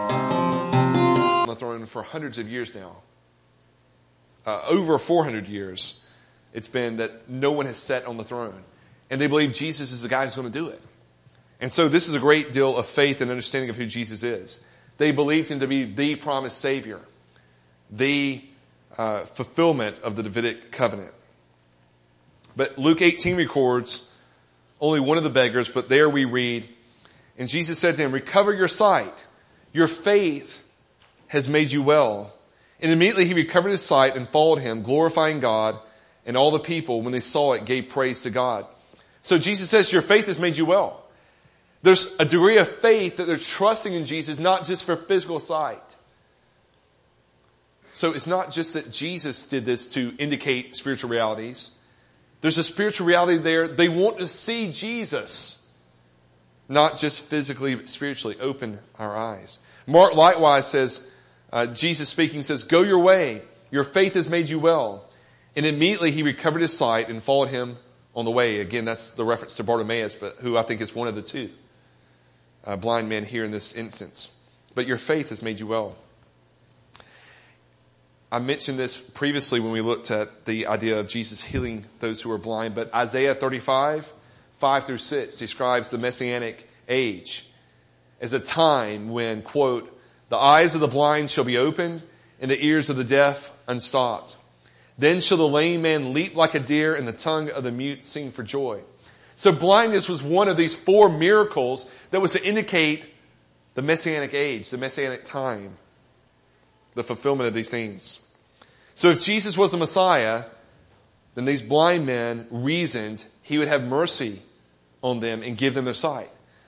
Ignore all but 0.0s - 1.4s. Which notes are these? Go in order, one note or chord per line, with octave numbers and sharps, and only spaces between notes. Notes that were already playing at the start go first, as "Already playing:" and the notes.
Already playing: G#2
C3
F3
F3
C3
F4
F4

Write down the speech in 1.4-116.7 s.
the throne for hundreds of years now. Uh, over 400 years, it's been that no one has sat on the throne. And they believe Jesus is the guy who's going to do it. And so this is a great deal of faith and understanding of who Jesus is. They believed him to be the promised Savior the uh, fulfillment of the Davidic covenant. But Luke 18 records only one of the beggars, but there we read, and Jesus said to him, recover your sight. Your faith has made you well. And immediately he recovered his sight and followed him, glorifying God, and all the people, when they saw it, gave praise to God. So Jesus says, your faith has made you well. There's a degree of faith that they're trusting in Jesus, not just for physical sight. So it's not just that Jesus did this to indicate spiritual realities. There's a spiritual reality there. They want to see Jesus. Not just physically, but spiritually. Open our eyes. Mark likewise says, uh, Jesus speaking says, go your way. Your faith has made you well. And immediately he recovered his sight and followed him on the way. Again, that's the reference to Bartimaeus, but who I think is one of the two uh, blind men here in this instance. But your faith has made you well. I mentioned this previously when we looked at the idea of Jesus healing those who are blind, but Isaiah 35, 5 through 6 describes the messianic age as a time when, quote, the eyes of the blind shall be opened and the ears of the deaf unstopped. Then shall the lame man leap like a deer and the tongue of the mute sing for joy. So blindness was one of these four miracles that was to indicate the messianic age, the messianic time the fulfillment of these things. So if Jesus was the Messiah, then these blind men reasoned he would have mercy on them and give them their sight.